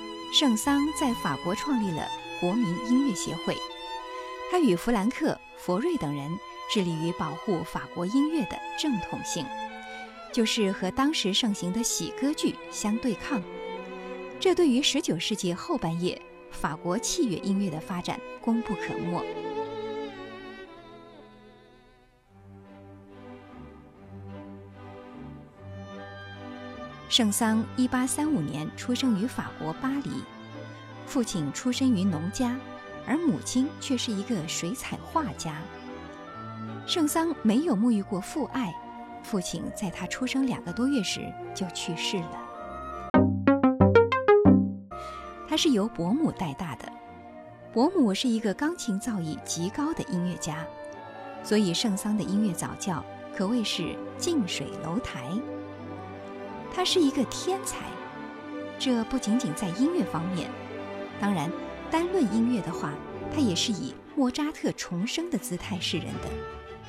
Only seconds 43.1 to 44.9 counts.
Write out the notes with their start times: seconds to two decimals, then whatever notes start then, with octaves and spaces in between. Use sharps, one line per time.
43.14 G2 G3 C4 D#4
43.47 C#4
43.63 C4
43.80 G2 G3 C4
43.95 A#4
44.12 C5
44.28 G#4
44.45 G2 G3 C4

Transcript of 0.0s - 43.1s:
圣桑在法国创立了国民音乐协会，他与弗兰克、佛瑞等人。致力于保护法国音乐的正统性，就是和当时盛行的喜歌剧相对抗。这对于19世纪后半叶 法国器乐音乐的发展功不可没。圣桑1835年出生于法国巴黎，父亲出身于农家，而母亲却是一个水彩画家。圣桑没有沐浴过父爱，父亲在他出生两个多月时就去世了。